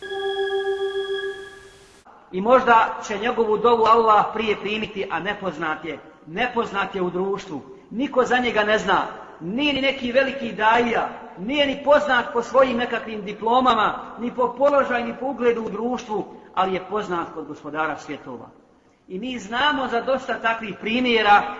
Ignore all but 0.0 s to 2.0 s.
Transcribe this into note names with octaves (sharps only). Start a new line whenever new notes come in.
G4 G#6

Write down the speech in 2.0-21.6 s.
I možda će njegovu dovu Allah prije primiti, a nepoznat je. Nepoznat je u društvu. Niko za njega ne zna. Nije ni neki veliki daja. Nije ni poznat po svojim nekakvim diplomama, ni po položaju, ni po ugledu u društvu, ali je poznat kod gospodara svjetova. I mi znamo za dosta takvih primjera